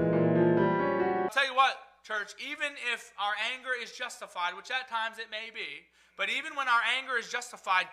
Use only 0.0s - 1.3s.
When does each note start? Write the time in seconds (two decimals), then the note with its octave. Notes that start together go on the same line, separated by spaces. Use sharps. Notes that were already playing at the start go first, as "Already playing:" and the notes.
Already playing: A#2 E3 G#3
0.13 A#2
0.35 F3
0.57 G3
0.79 C#4
1.00 F#4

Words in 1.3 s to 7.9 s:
tell you what, church, even if our anger is justified, which at times it may be, but even when our anger is justified,